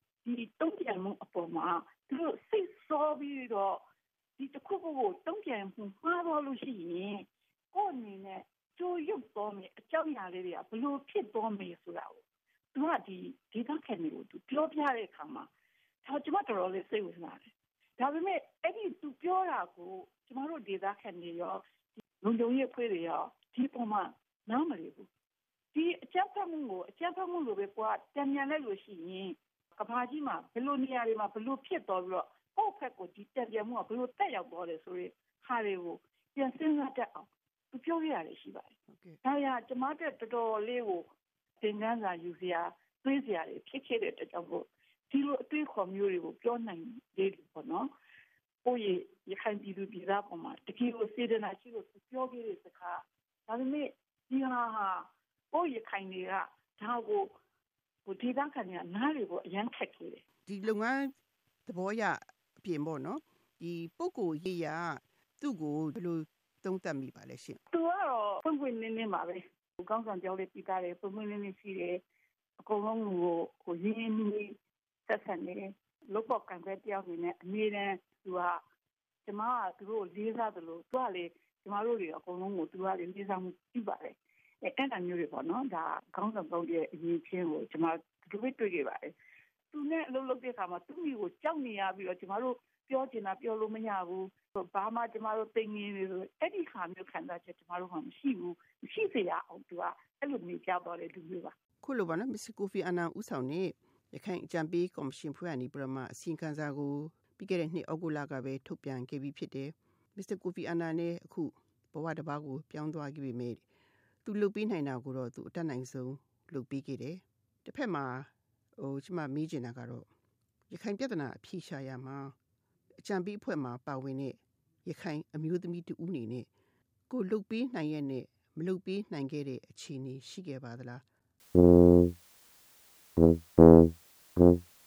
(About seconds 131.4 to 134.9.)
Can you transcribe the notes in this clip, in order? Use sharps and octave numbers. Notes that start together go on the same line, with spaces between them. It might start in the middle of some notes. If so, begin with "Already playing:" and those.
F2
E2
E2
F2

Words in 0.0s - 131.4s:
ဒီတုံ့ပြန်မှုအပေါ်မှာသူတို့စိတ်ဆောပြီးတော့ဒီတစ်ခုခုကိုတုံ့ပြန်မှုမှားတော့လို့ရှိရင်ကိုယ့်အနေနဲ့ကြိုးရုပ်တော်မယ်အကြောင်းအရာလေးတွေကဘလို့ဖြစ်တော်မယ်ဆိုတာကိုသူကဒီဒေသခံတွေကိုသူပြောပြတဲ့အခါမှာဒါကျွန်မတော်တော်လေးစိတ်ဝင်စားတယ်ဒါပေမဲ့အဲ့ဒီသူပြောတာကိုကျမတို့ဒေသခံတွေရောလုံခြုံရေးအဖွဲ့တွေရောဒီပုံမှာနားမလည်ဘူးဒီအကြမ်းဖက်မှုကိုအကြမ်းဖက်မှုလိုပဲကွာတံမြန်လိုက်လို့ရှိရင်ကဘာကြီးမှာဘယ်လိုနေရာတွေမှာဘယ်လိုဖြစ်တော်ပြီးတော့ကိုယ့်ဖက်ကိုဒီတံပြန်မှုကဘယ်လိုတက်ရောက်သွားတယ်ဆိုရင်ဟာတွေကိုပြန်စဉ်းစားတတ်အောင်သူပြောရရတယ်ရှိပါတယ်ဟုတ်ကဲ့ဒါရကျမတို့တော်တော်လေးကိုသင်ခန်းစာယူစရာတွေးစရာတွေဖြစ်ခဲ့တဲ့အတွက်ကြောင့်မို့ဒီလိုအတွေ့အခေါ်မျိုးတွေကိုပြောနိုင်သေးတယ်ပေါ့နော်။ကိုယ့်ရဲ့ရခိုင်ပြည်သူပြည်သားပေါ်မှာတကယ်ကိုစေတနာရှိလို့သူပြောခဲ့တဲ့စကားဒါပေမဲ့ဒီဟာဟာကိုယ့်ရခိုင်တွေကဒါကိုဟိုဒီသားခံတွေကနားတွေကိုအရန်ခက်ခဲ့တယ်ဒီလုပ်ငန်းသဘောရအပြင်ပေါ့နော်ဒီပုဂ္ဂိုလ်ရေးရသူ့ကိုဘယ်လိုသုံးသပ်မိပါလဲရှင်သူကတော့ဖွင့်ဖွင့်လင်းလင်းပါပဲကောင်းဆောင်ကြောင်းလေးပြီးသားတယ်ဖွင့်ဖွင့်လင်းလင်းရှိတယ်အကုန်လုံးကိုကိုရင်းရင်းနှီးနှီးဆက်ဆံနေလို့ပေါ့ကံပဲတယောက်နေနဲ့အမြဲတမ်းသူကကျမကသူတို့လေးစားတယ်လို့သူကလေကျမတို့တွေအကုန်လုံးကိုသူကလေလေးစားမှုပြုပါတယ်အဲအဲ့ဒါမျိုးတွေပေါ့နော်ဒါကောင်းဆောင်ကောင်းရဲ့အရေးချင်းကိုကျမတို့တွေ့တွေ့ခဲ့ပါတယ်သူနဲ့အလုပ်လုပ်တဲ့အခါမှာသူ့မိကိုကြောက်နေရပြီးတော့ကျမတို့ပြောချင်တာပြောလို့မရဘူးဘာမှကျမတို့သိငင်းနေလို့အဲ့ဒီခါမျိုးခံစားချက်ကျမတို့ကမရှိဘူးမရှိစေရအောင်သူကအဲ့လိုမျိုးကြောက်တော့တဲ့လူမျိုးပါခုလိုပါနော်မစ္စကိုဖီအာနန်ဦးဆောင်နေရခိုင်အကြံပေးကော်မရှင်ဖွဲ့အနေပြမအစီရင်ခံစာကိုပြီးခဲ့တဲ့နှစ်ဩဂုတ်လကပဲထုတ်ပြန်ခဲ့ပြီးဖြစ်တယ်မစ္စကိုဖီအာနန်နဲ့အခုဘဝတစ်ပါးကိုပြောင်းသွားခဲ့ပြီမဲ့သူလုပ်ပြီးနိုင်တာကိုတော့သူအတက်နိုင်ဆုံးလုပ်ပြီးခဲ့တယ်တစ်ဖက်မှာဟိုကျမမေးချင်တာကတော့ရခိုင်ပြဿနာအဖြေရှာရမှာအကြံပေးအဖွဲ့မှာပါဝင်တဲ့ရခိုင်အမျိုးသမီးတူဦးနေနဲ့ကိုလုတ်ပေးနိုင်ရဲ့နဲ့မလုတ်ပေးနိုင်ခဲ့တဲ့အခြေအနေရှိခဲ့ပါသလား